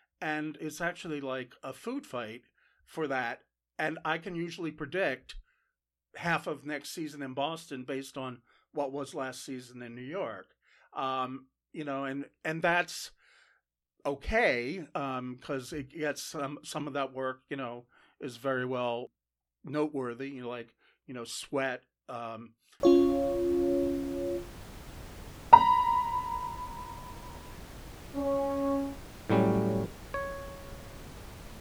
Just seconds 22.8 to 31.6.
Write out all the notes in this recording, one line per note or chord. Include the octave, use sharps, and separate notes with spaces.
C#4 F4 C#5
A#5 B5
C#4
A2 F#3 G3 C#4
C#5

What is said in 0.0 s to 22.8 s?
and it's actually like a food fight for that and I can usually predict half of next season in Boston based on what was last season in New York. Um, you know, and and that's okay because um, it gets some some of that work, you know, is very well noteworthy. You know, like you know, Sweat um,